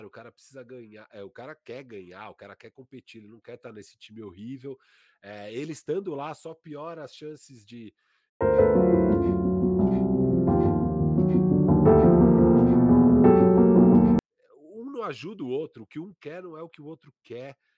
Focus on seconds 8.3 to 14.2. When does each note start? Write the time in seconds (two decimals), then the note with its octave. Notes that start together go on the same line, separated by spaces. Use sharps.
8.41 D2 A#4 C5
8.58 D2 A4 B4
8.75 F#3 F4
8.92 D2 E4
9.09 F#2 F4
9.27 F#3
9.44 F#3
9.62 F#3
9.79 C2
9.97 C3
10.13 C3
10.30 F3
10.47 D#2 F4 G4
10.65 D#2
10.83 D#2
11.00 D#3
11.17 F#3
11.34 F#3
11.51 D3
11.68 D#2
11.85 D2 G4 A4
12.03 F3
12.21 A#3
12.38 F3
12.54 B2
12.72 B2
12.89 E2
13.07 G#3
13.24 F#3 G4 A4
13.40 F#3
13.57 A#3
13.76 B1
13.92 D#2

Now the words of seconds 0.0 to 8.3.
o cara precisa ganhar, é, o cara quer ganhar, o cara quer competir, ele não quer estar nesse time horrível. É, ele estando lá só piora as chances de.